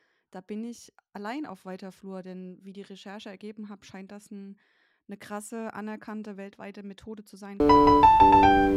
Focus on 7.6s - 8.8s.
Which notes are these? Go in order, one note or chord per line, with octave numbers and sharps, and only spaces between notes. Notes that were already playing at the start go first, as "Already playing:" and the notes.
Already playing: D3
B5
B5
A5
G2 A5
A5
G5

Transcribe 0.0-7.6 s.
da bin ich allein auf weiter Flur, denn wie die Recherche ergeben hat, scheint das ein eine krasse, anerkannte weltweite Methode zu sein.